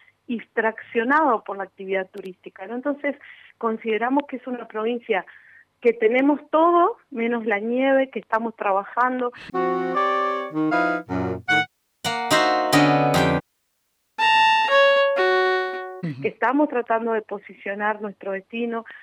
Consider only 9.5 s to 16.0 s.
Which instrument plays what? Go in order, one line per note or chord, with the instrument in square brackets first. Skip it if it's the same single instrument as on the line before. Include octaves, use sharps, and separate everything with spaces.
[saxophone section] F3 C4 F#4
C4 G4 C#5 D5
D#3
F3 D#4 E4 B4 F5
F#2 A#2
A2 D#3 F#5
[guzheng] A#3 F#5
D#4 F#4 C5 E5
D3 B3 C#4 D#5
F2 G4 G5
[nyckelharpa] A5 A#5
C#5
F#4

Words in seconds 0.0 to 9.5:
distraccionado por la actividad turística. Entonces consideramos que es una provincia que tenemos todo menos la nieve, que estamos trabajando,